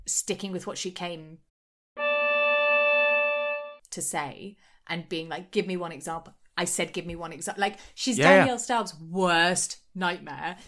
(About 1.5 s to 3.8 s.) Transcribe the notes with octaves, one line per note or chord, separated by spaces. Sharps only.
D5 A5